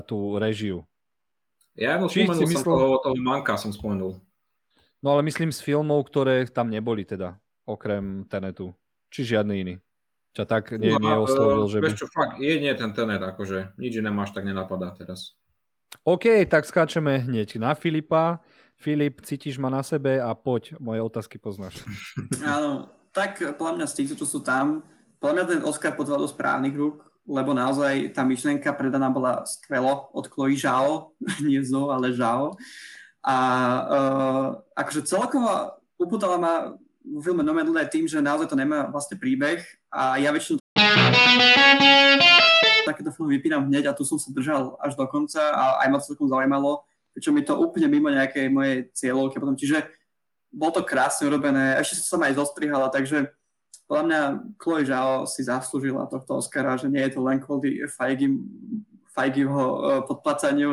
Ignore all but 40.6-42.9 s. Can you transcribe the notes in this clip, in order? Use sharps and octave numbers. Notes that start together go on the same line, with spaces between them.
G#3
B1
B3
B3
B3
C#4
C#4
F4
E5
A4